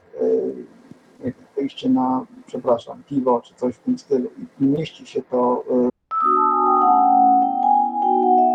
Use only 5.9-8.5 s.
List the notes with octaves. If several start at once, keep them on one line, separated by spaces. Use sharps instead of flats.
E6
B3 D4 F#4 D#6
A5
G#5
G5
G5
A3 C#4 E4 F#5
B3 E4 G5
G#5
B3 D#4 F#4 G5
F#5
E5